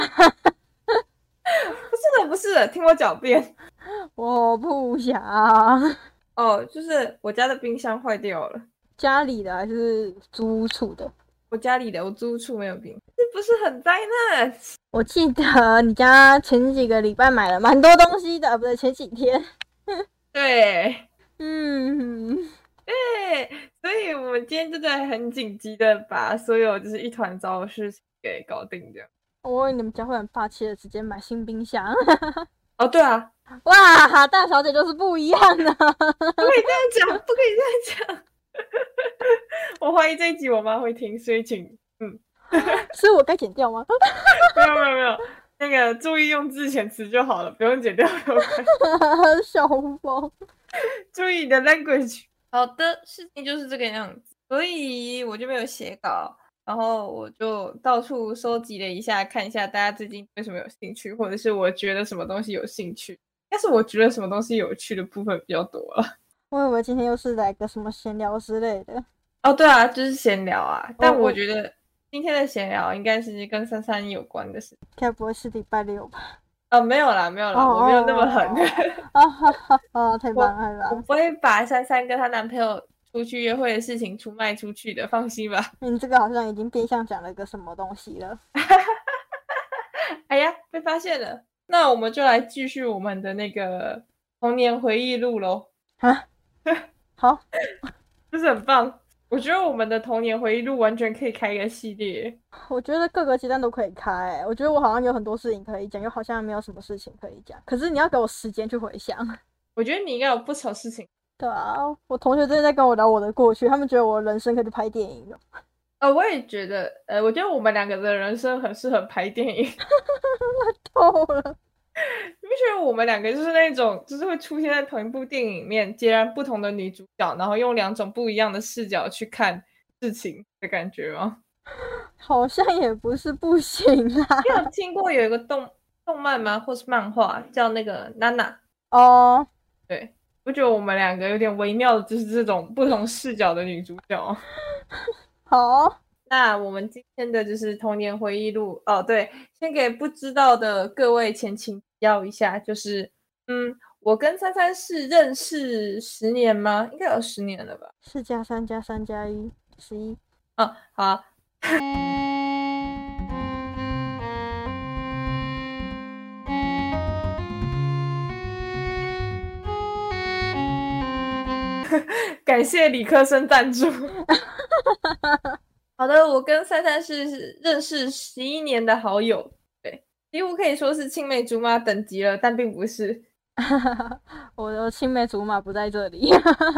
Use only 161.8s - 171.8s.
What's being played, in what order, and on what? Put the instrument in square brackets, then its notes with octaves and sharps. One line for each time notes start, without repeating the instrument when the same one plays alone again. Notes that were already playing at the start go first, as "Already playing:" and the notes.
Already playing: [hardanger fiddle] C#4
[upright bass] F3
D#3
F3
G#3
G#3
F#3
[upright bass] F3 [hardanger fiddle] C4
[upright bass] F#2
F2
F#2
[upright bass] G#2 [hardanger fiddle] C4
[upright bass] C3
G#2
[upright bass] A#2 [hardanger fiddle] A#3
[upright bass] F#2
F2
[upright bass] F#2 [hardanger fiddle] C4
[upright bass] C#3
D#3
C3
C3
C#3
D#3
F#3
G#3
[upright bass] F#3 [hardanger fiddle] C#4
[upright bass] F3
F#2
[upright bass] F2 [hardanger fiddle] D#4
[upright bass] F#2
F#2
[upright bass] F#2 [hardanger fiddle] F4
[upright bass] G#2
C3
C#3
[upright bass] A#2 [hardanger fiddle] F#4
[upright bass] G#2
A#2
C3
A#2
C3
A#2
G#2
F#2
F2
F2
[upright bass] F2 [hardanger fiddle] G#4
[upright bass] F#2
G#2
[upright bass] F#2 [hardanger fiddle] F#4
[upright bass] F#2
G#2
[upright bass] C3 [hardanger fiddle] C#4
[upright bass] C#3
D#3
C#3
[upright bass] D#3 [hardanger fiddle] C4
[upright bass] F3
G#3
[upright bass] G#3 [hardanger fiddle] C4
[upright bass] F#3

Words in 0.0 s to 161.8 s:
不是的，不是的，听我狡辩。我不想。哦，就是我家的冰箱坏掉了。家里的还是租处的？我家里的，我租处没有冰，这不是很灾难？我记得你家前几个礼拜买了蛮多东西的，不对，前几天。对，嗯，对，所以我们今天真的很紧急的把所有就是一团糟的事情给搞定掉。我以为你们家会很霸气的直接买新冰箱。哦，对啊，哇，大小姐就是不一样的，不可以这样讲，不可以这样讲。我怀疑这一集我妈会听，所以请嗯，所以我该剪掉吗？没有没有没有，那个注意用字遣词就好了，不用剪掉。小红包，注意你的 language。好的，事情就是这个样子，所以我就没有写稿，然后我就到处收集了一下，看一下大家最近对什么有兴趣，或者是我觉得什么东西有兴趣。但是我觉得什么东西有趣的部分比较多了。我以为今天又是来个什么闲聊之类的。哦，对啊，就是闲聊啊。但我觉得今天的闲聊应该是跟珊珊有关的事。该不会是礼拜六吧？哦，没有啦，没有啦，我没有那么狠。啊哈哈！哦，太棒了！我不会把珊珊跟她男朋友出去约会的事情出卖出去的，放心吧。你这个好像已经变相讲了个什么东西了。哎呀，被发现了。那我们就来继续我们的那个童年回忆录喽。啊？好，就是很棒。我觉得我们的童年回忆录完全可以开一个系列。我觉得各个阶段都可以开。我觉得我好像有很多事情可以讲，又好像没有什么事情可以讲。可是你要给我时间去回想。我觉得你应该有不少事情。对啊，我同学最近在跟我聊我的过去，他们觉得我人生可以去拍电影了。呃，我也觉得，呃，我觉得我们两个的人生很适合拍电影。透了。你不觉得我们两个就是那种，就是会出现在同一部电影里面，截然不同的女主角，然后用两种不一样的视角去看事情的感觉吗？好像也不是不行啊。你有听过有一个动动漫吗？或是漫画叫那个娜娜？哦，对，我觉得我们两个有点微妙的，就是这种不同视角的女主角。好。那我们今天的就是童年回忆录哦。对，先给不知道的各位前情要一下，就是嗯，我跟三三是认识十年吗？应该有十年了吧？四加三加三加一，十一。哦，好，